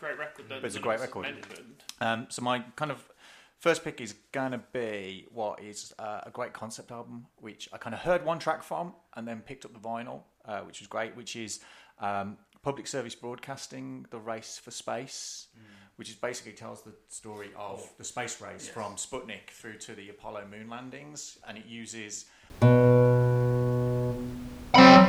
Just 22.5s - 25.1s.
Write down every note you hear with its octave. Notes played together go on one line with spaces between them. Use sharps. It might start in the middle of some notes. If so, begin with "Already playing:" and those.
B2
F#3 C4 B5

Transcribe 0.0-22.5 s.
great record, though, but it's a great record. Um, so my kind of first pick is gonna be what is uh, a great concept album, which I kind of heard one track from and then picked up the vinyl, uh, which was great. Which is um, Public Service Broadcasting: The Race for Space, which is basically tells the story of the space race Yes. from Sputnik through to the Apollo moon landings, and it uses